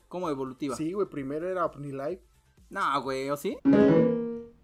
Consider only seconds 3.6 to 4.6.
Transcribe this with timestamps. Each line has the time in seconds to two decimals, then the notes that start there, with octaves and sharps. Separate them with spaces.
3.65 C#3
3.73 G#3
3.81 C#4
3.88 E3
3.96 A#3